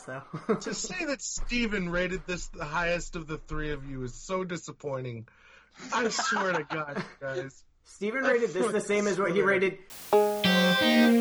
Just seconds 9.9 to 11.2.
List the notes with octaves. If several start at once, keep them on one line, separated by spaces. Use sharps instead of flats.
G#3
F#3 G4 C5
A#3 D#4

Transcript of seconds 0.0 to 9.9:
So to say that Steven rated this the highest of the three of you is so disappointing. I swear to God, guys. Steven rated this the same as what he rated.